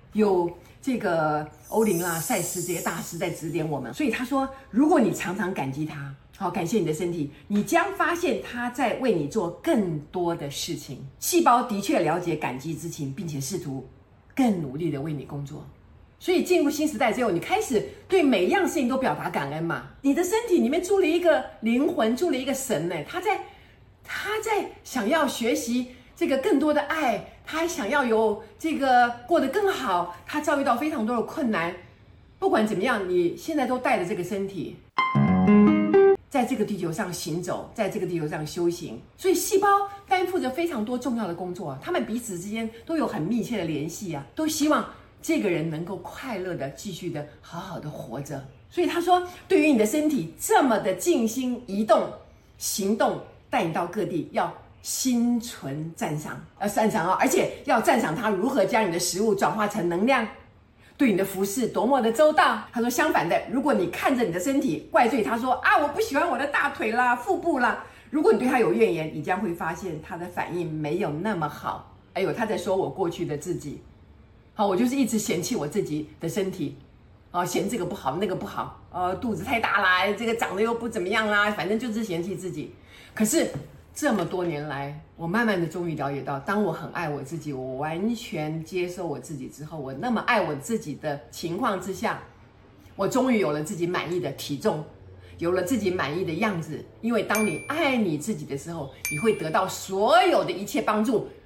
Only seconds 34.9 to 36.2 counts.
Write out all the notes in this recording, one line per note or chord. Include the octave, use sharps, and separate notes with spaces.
C6
C#2
F#2
G#3
D#4
G4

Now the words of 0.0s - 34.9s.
有这个欧林啦、赛斯这些大师在指点我们。所以他说，如果你常常感激他。好，感谢你的身体，你将发现它在为你做更多的事情。细胞的确了解感激之情，并且试图更努力的为你工作。所以进入新时代之后，你开始对每一样事情都表达感恩嘛。你的身体里面住了一个灵魂，住了一个神呢，他在他在想要学习这个更多的爱，他还想要有这个过得更好。他遭遇到非常多的困难，不管怎么样，你现在都带着这个身体。